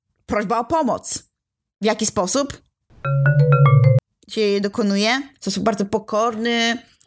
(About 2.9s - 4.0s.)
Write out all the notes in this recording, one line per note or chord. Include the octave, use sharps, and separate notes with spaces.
C#3
D3
B4
C#3
A#2
C5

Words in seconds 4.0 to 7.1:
się je dokonuje? W sposób bardzo pokorny,